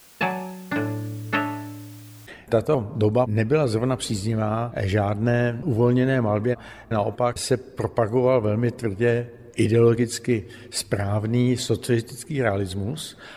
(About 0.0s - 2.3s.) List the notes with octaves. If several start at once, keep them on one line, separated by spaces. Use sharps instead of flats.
F#3 D5 G#5 A5
A2 D4
D4 A4 C#5 D#5 E5